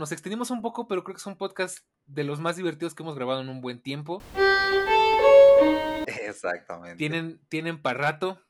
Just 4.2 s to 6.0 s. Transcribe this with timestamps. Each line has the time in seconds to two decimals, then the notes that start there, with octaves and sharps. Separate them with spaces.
4.36 G4
4.87 A4
5.21 C#5
5.58 D#4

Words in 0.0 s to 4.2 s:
Nos extendimos un poco, pero creo que es un podcast de los más divertidos que hemos grabado en un buen tiempo.